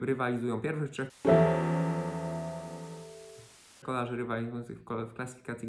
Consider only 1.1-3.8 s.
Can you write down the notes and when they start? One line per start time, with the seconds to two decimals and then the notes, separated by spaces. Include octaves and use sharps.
1.25 E2 F3 C#4 G4 A4 E5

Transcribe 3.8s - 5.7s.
kolarzy rywalizujących w, klasyfikacji